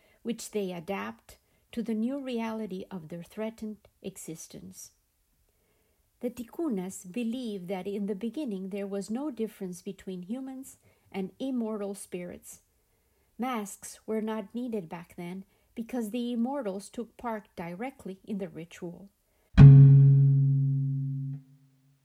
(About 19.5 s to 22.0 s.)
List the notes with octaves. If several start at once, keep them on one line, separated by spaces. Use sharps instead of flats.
C#3 C4